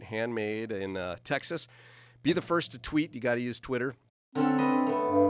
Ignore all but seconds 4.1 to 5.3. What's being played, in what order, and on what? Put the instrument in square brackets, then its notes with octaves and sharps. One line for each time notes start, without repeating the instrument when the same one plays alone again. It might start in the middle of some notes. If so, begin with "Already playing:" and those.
[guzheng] D3 C#4 A4 [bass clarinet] C4
[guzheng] B4 D#5 E5
A3 B3
[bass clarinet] G2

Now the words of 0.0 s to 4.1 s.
Handmade in uh, Texas. Be the first to tweet. You got to use Twitter.